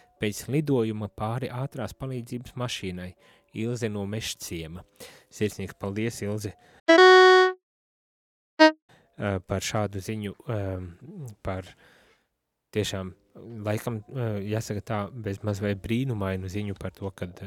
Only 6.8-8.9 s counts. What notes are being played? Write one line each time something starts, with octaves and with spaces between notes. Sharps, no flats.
E4
F#4
D#4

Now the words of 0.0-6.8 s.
pēc lidojuma pāri ātrās palīdzības mašīnai, Ilze no Mešciema. Sirsnīgs paldies, Ilze,